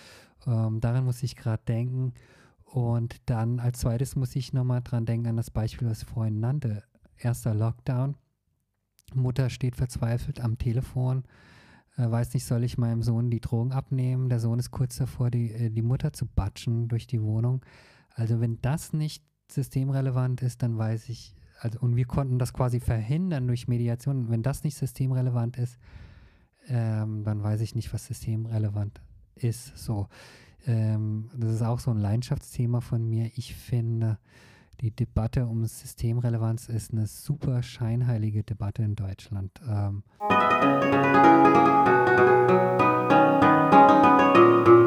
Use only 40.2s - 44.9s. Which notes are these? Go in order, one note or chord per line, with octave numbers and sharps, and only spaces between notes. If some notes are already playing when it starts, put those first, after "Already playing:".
Already playing: G#3
B3 D#5
E5
D#5
C#3 D#5
C#5
C#3
B4
G#4
E3 A#4
G#4
A#3
G#4
B2 F#4
F#4
B2
G#4
F#3
B3 D#4
D#3 C#4
D#3 B3
G#3 C#4
D#4
B3
C#5
A#2 D#5
A#2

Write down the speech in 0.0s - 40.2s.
Ähm, daran muss ich gerade denken. Und dann als zweites muss ich nochmal dran denken an das Beispiel, was ich vorhin nannte. Erster Lockdown. Mutter steht verzweifelt am Telefon, äh, weiß nicht, soll ich meinem Sohn die Drogen abnehmen? Der Sohn ist kurz davor, die, äh, die Mutter zu batschen durch die Wohnung. Also wenn das nicht systemrelevant ist, dann weiß ich, also, und wir konnten das quasi verhindern durch Mediation. Wenn das nicht systemrelevant ist, ähm, dann weiß ich nicht, was systemrelevant ist. So, ähm, das ist auch so ein Leidenschaftsthema von mir. Ich finde, die Debatte um Systemrelevanz ist eine super scheinheilige Debatte in Deutschland. Ähm,